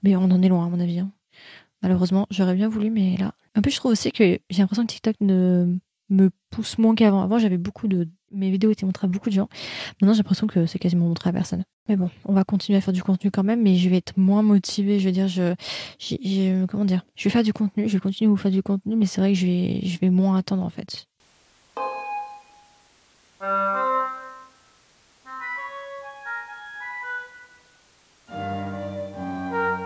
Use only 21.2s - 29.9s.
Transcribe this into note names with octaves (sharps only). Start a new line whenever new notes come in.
C5 G#5
G3
C4
C4
B5
C#5
G#5
A#4
G#5
B5
B4
G2 D#3 F5
D5
F#2 G5
A#4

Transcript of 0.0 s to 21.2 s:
Mais on en est loin à mon avis. hein. Malheureusement, j'aurais bien voulu, mais là. En plus, je trouve aussi que j'ai l'impression que TikTok ne me pousse moins qu'avant. Avant, j'avais beaucoup de. Mes vidéos étaient montrées à beaucoup de gens. Maintenant, j'ai l'impression que c'est quasiment montré à personne. Mais bon, on va continuer à faire du contenu quand même, mais je vais être moins motivée. Je veux dire, je. j'ai- comment dire Je vais faire du contenu, je vais continuer à vous faire du contenu, mais c'est vrai que je vais, je vais moins attendre en fait.